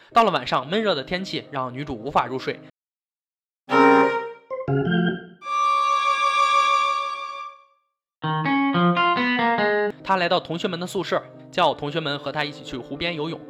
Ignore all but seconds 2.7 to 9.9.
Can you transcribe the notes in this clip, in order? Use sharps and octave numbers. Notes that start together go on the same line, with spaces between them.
C#3 G3 C4 A#4
C5
C#3 F#4 G#4 F5
F3 A3 F#4 F5 G6
C#5 D6
D#3
C#4
F3
F4
B3
A#3
G#3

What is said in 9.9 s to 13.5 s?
她来到同学们的宿舍，叫同学们和她一起去湖边游泳。